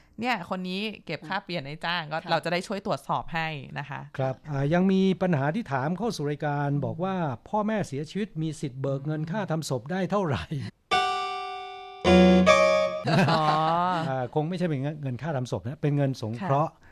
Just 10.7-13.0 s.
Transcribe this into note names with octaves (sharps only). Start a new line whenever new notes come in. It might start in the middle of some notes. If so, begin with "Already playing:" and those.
G4 F#5
E2 F#3 F4
C#5 D#5 G#5 C#6 D6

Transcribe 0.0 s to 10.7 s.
เนี่ยคนนี้เก็บค่าเปลี่ยนในจ้างก็ค่ะเราจะได้ช่วยตรวจสอบให้นะคะครับอ่ายังมีปัญหาที่ถามเข้าสู่รายการบอกว่าพ่อแม่เสียชีวิตมีสิทธิ์เบิกเงินค่าทำศพได้เท่าไหร่